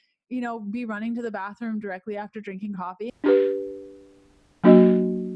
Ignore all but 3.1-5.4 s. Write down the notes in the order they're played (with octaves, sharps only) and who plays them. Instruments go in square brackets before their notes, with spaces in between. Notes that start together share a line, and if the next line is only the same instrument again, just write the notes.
[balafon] D4 G4 B4
F#3 A#3 D4 F#4 D#5